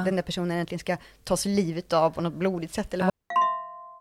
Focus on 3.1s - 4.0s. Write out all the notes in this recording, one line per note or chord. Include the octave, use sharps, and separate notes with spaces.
F5
C6
E5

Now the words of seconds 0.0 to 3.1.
den där personen äntligen ska ta sig livet av på något blodigt sätt, eller ja.